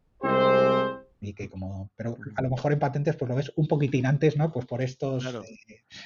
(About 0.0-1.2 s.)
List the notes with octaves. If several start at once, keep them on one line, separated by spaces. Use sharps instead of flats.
C2 G#3 C4 G4 C5